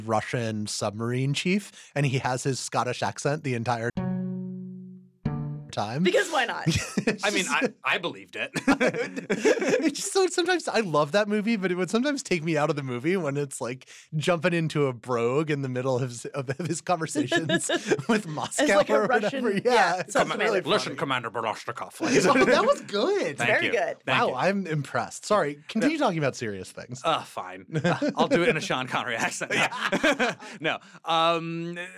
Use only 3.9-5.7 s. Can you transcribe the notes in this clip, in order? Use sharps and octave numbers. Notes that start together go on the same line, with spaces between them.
C3 F#3
D3 A#3